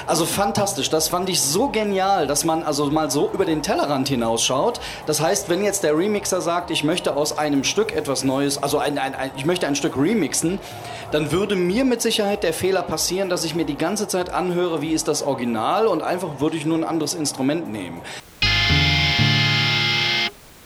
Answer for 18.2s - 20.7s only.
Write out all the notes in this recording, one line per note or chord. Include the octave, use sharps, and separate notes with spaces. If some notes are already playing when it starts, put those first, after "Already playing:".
G#1 F4 G#4
E2 D3
A2 D3